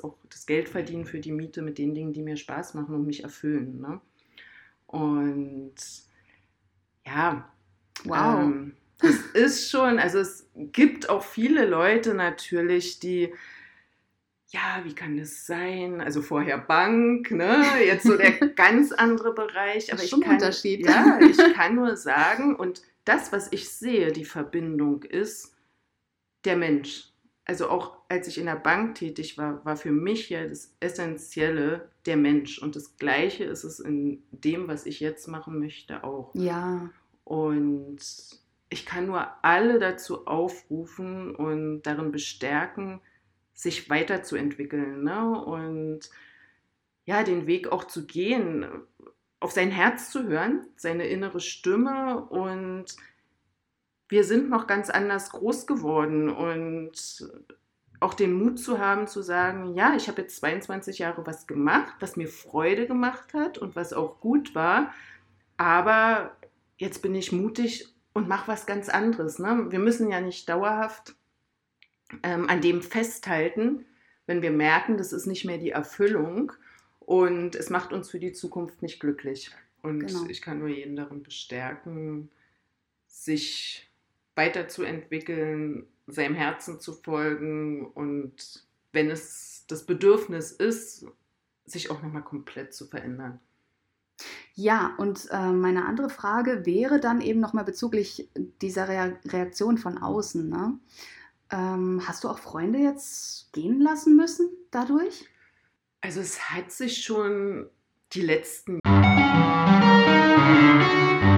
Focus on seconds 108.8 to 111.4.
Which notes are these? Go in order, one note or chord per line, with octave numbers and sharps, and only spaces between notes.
G2
F#5
C#4
E3
G3
A#4
D#4
C#3
D3
F#4
G2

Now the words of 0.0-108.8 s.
auch das Geld verdienen für die Miete mit den Dingen, die mir Spaß machen und mich erfüllen. Ne? Und ja, wow. Ähm, das ist schon, also es gibt auch viele Leute natürlich, die ja, wie kann das sein? Also vorher Bank, ne? Jetzt so der ganz andere Bereich. Aber das ist ich schon ein kann, Unterschied. ja, ich kann nur sagen, und das, was ich sehe, die Verbindung ist der Mensch. Also auch als ich in der Bank tätig war, war für mich ja das Essentielle der Mensch. Und das Gleiche ist es in dem, was ich jetzt machen möchte, auch. Ja, Und ich kann nur alle dazu aufrufen und darin bestärken, sich weiterzuentwickeln ne? und ja, den Weg auch zu gehen, auf sein Herz zu hören, seine innere Stimme und wir sind noch ganz anders groß geworden und auch den Mut zu haben, zu sagen, ja, ich habe jetzt 22 Jahre was gemacht, was mir Freude gemacht hat und was auch gut war, aber jetzt bin ich mutig und mache was ganz anderes. Ne? Wir müssen ja nicht dauerhaft ähm, an dem festhalten, wenn wir merken, das ist nicht mehr die Erfüllung und es macht uns für die Zukunft nicht glücklich. Und Genau. ich kann nur jeden darin bestärken, sich weiterzuentwickeln, seinem Herzen zu folgen und wenn es das Bedürfnis ist, sich auch nochmal komplett zu verändern. Ja, und äh, meine andere Frage wäre dann eben nochmal bezüglich dieser Rea Reaktion von außen. Ne? Ähm, hast du auch Freunde jetzt gehen lassen müssen dadurch? Also es hat sich schon die letzten